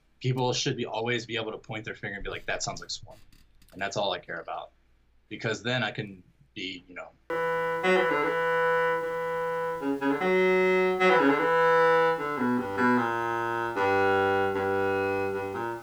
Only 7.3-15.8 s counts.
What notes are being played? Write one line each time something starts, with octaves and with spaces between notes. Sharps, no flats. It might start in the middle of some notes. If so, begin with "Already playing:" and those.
Already playing: E3
F#3
E3
D3
E3
E3
C#3
C#3
D3
F#3
F#3
E3
C#3
D3
E3
D3
B2
G2
B2
A#2
G2
G2
G2
A#2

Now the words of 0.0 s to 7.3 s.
People should be always be able to point their finger and be like, that sounds like Swarm, and that's all I care about, because then I can be, you know,